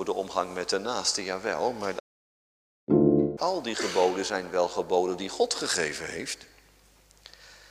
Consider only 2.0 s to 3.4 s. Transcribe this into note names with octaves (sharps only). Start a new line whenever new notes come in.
D2 D#3 F4 A4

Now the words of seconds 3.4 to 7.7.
al die geboden zijn wel geboden die God gegeven heeft.